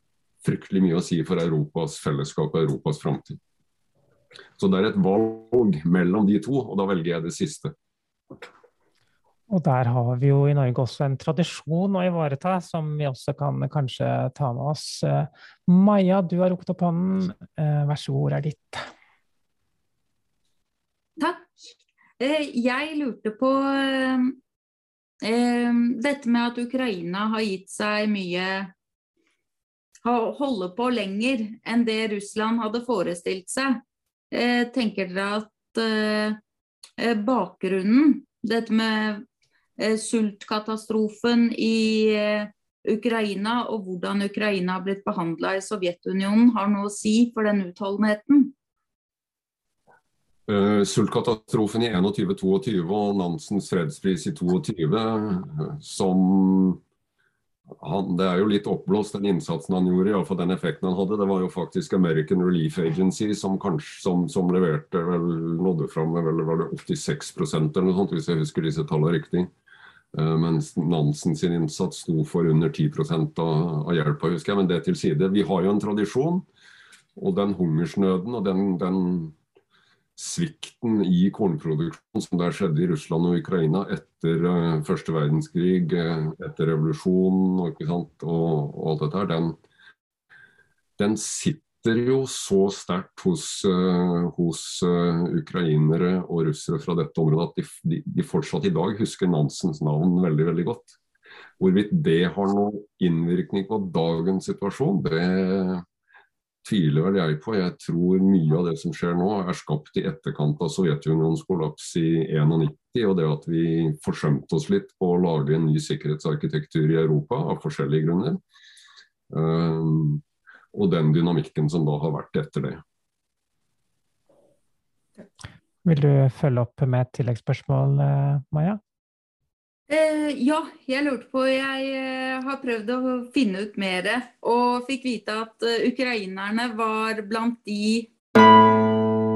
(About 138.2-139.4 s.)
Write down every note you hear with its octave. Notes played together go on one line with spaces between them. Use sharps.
A2 B5